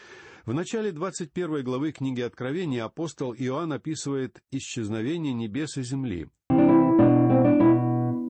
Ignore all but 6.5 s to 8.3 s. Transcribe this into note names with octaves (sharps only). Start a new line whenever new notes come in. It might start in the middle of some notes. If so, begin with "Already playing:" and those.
Already playing: C3 E3
D4
E4
B2 D4
C4
D4
B2 E4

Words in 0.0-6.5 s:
В начале 21 главы книги Откровения апостол Иоанн описывает исчезновение небес и земли,